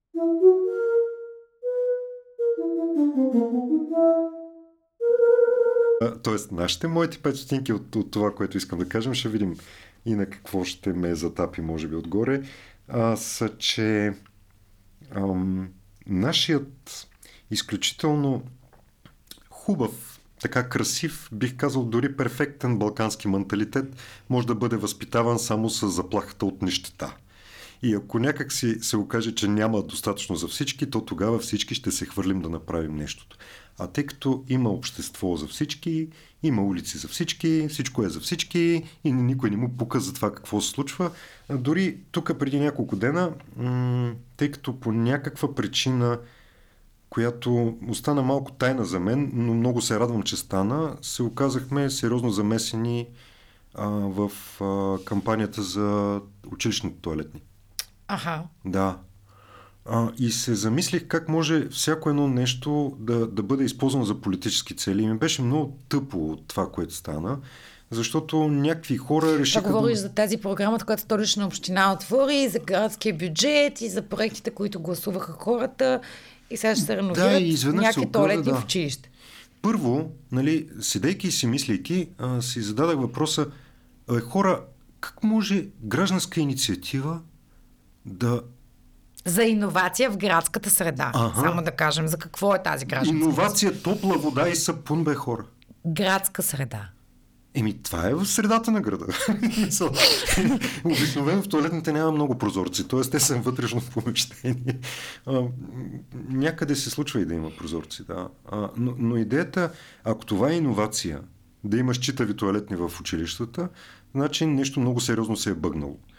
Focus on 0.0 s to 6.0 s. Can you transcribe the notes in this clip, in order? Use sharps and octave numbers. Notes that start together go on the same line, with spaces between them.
E4
F#4
A#4
B4
A#4
E4
E4
D4
C4
A#3
B3
D#4
E4
A#4
B4
A#4
B4
A#4
B4
A#4
B4
A#4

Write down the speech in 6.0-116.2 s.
т.е. нашите, моите пет стотинки от, от това, което искам да кажем, ще видим и на какво ще ме затапи, може би, отгоре, а, са, че ам, нашият изключително хубав, така красив, бих казал дори перфектен балкански менталитет може да бъде възпитаван само с заплахата от нищета. И ако някак си се окаже, че няма достатъчно за всички, то тогава всички ще се хвърлим да направим нещото. А тъй като има общество за всички, има улици за всички, всичко е за всички и никой не му пука за това какво се случва, дори тук преди няколко дена, тъй като по някаква причина, която остана малко тайна за мен, но много се радвам, че стана, се оказахме сериозно замесени а, в а, кампанията за училищните туалетни. Аха. Да. А, и се замислих как може всяко едно нещо да, да бъде използвано за политически цели. И ми беше много тъпо от това, което стана, защото някакви хора решиха... Това говориш да... за тази програмата, която столична община отвори, за градския бюджет и за проектите, които гласуваха хората и сега ще се реновират да, някакви туалети да. в училище. Първо, нали, седейки и си мислейки, а, си зададах въпроса, е, хора, как може гражданска инициатива да за иновация в градската среда. Ага. Само да кажем за какво е тази гражданска Иновация, топла вода и сапун, бе хора. Градска среда. Еми, това е в средата на града. Обикновено в туалетните няма много прозорци, т.е. те са вътрешно помещение. А, някъде се случва и да има прозорци, да. А, но, но идеята, ако това е иновация, да имаш читави туалетни в училищата, значи нещо много сериозно се е бъгнало.